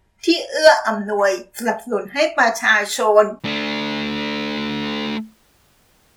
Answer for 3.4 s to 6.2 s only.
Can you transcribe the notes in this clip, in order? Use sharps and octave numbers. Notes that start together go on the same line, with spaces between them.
A3 D4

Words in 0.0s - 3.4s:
ที่เอื้ออำนวยสนับสนุนให้ประชาชน